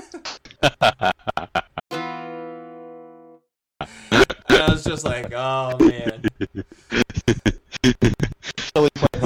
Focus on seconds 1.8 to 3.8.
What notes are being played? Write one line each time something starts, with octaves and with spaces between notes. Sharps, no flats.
E3 B3 F4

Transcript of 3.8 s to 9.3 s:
I was just like, "Oh man." Silly play home.